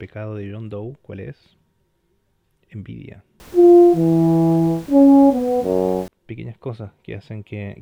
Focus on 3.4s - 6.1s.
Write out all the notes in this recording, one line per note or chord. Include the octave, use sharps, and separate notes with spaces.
F4
E3
C#4
B3
F#2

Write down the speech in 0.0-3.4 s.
pecado de John Doe, ¿cuál es? Envidia.